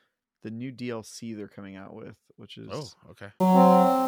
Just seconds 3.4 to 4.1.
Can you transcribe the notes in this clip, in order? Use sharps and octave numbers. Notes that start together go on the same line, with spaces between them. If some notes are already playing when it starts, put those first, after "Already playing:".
Already playing: F#3
C4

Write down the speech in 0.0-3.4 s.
the new DLC they're coming out with, which is Oh, okay.